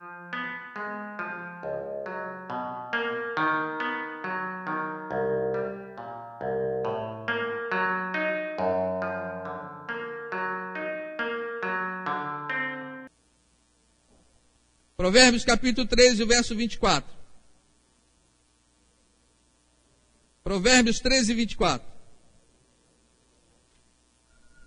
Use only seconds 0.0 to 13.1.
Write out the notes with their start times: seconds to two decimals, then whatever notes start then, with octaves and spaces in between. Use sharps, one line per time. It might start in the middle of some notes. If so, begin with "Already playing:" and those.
Already playing: F3
0.33 B3
0.76 G#3
1.19 F3
1.63 C#2
2.06 F#3
2.50 B2
2.93 A#3
3.37 D#3
3.80 B3
4.24 F#3
4.67 D#3
5.11 C2
5.54 G3
5.98 A#2
6.41 C2
6.85 A2
7.28 A#3
7.72 F#3
8.14 D#4
8.58 F#2
9.02 F3
9.45 D3
9.89 A#3
10.32 F#3
10.75 D#4
11.19 A#3
11.63 F#3
12.06 D3
12.50 C4